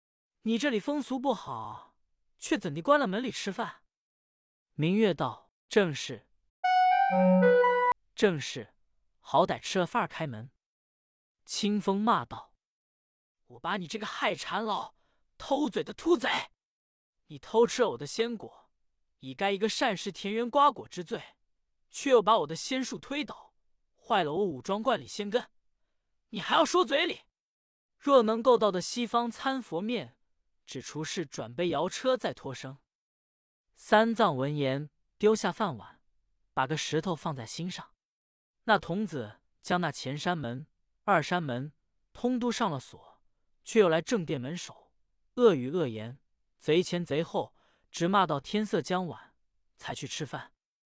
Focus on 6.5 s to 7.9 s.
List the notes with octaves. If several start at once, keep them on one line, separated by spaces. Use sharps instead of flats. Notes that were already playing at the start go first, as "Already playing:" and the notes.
F#5
G5
F#3
B4
B5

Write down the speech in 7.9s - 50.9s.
正是，好歹吃了饭开门。”清风骂道：“我把你这个害馋老、偷嘴的秃贼！你偷吃了我的仙果，已该一个善食田园瓜果之罪，却又把我的仙树推倒，坏了我武装观里仙根，你还要说嘴里？”若能够到的西方参佛面，只除是转杯摇车再脱生。三藏闻言，丢下饭碗，把个石头放在心上。那童子将那前山门、二山门通都上了锁，却又来正殿门首，恶语恶言，贼前贼后，直骂到天色将晚，才去吃饭。